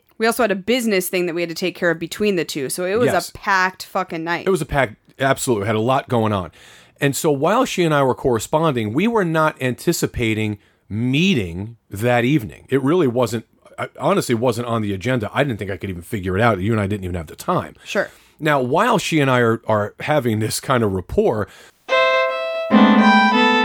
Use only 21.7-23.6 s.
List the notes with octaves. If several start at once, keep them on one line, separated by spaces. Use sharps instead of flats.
C5 E5
E5
G#3 A3 B3 C4 D4
G5 B5
B3 A4